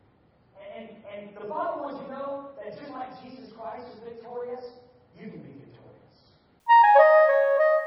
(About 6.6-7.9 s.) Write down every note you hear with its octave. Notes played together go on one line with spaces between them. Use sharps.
A#5
G#5
C#5
D#5
C#5
D#5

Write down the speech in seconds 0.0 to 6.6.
And, and the Father wants you to know that just like Jesus Christ is victorious, you can be victorious.